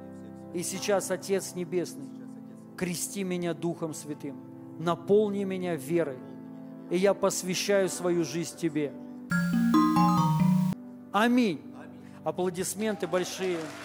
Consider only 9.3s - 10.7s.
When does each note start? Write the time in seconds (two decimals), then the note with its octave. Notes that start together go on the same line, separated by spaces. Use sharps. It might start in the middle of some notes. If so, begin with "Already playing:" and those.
9.31 F3 F6 G#6
9.53 A#3
9.74 D#4 C6 D#6
9.96 F3 G#5 C6
10.08 D#6
10.17 D#3 A#5 C#6
10.40 F#3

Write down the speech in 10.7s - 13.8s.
Аминь. Аплодисменты большие.